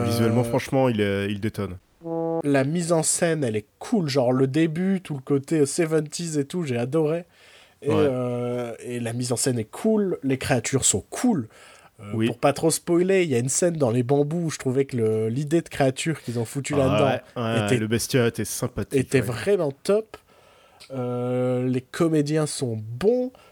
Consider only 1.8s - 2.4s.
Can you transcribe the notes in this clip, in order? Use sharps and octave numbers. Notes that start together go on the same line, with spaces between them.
E3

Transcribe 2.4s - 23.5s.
La mise en scène, elle est cool. Genre le début, tout le côté 70s et tout, j'ai adoré. Et, Ouais. euh, et la mise en scène est cool. Les créatures sont cool. Euh, Oui. Pour pas trop spoiler, il y a une scène dans les bambous où je trouvais que l'idée de créature qu'ils ont foutu là-dedans Ouais, ouais, était- le bestiaire était sympathique. était ouais. vraiment top. Euh, les comédiens sont bons.